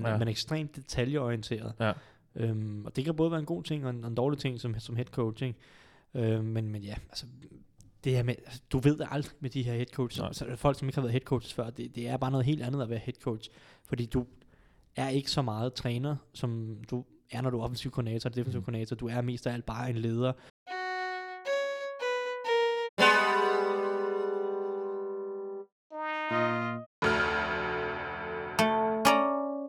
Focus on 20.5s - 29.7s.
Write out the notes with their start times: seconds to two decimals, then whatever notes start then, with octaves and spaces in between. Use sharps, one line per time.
20.68 F#4
21.45 C#5
22.00 B4
22.45 A#4
22.98 G3 G#3 B3
25.92 D#4
26.30 A#2 F4 D#5
27.02 F1 D2 F6
28.59 A3
29.05 C#4 D5 A#5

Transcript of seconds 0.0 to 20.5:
Ja. men ekstremt detaljeorienteret. Ja. Øhm, og det kan både være en god ting og en, en dårlig ting som, som head coach. Ikke? Øhm, men, men ja, altså, det her med, altså, du ved det aldrig med de her head coach, Nej. så, så er der folk, som ikke har været head coaches før, det, det er bare noget helt andet at være head coach, fordi du er ikke så meget træner, som du er, når du er offensiv koordinator og defensiv Mm. koordinator. Du er mest af alt bare en leder,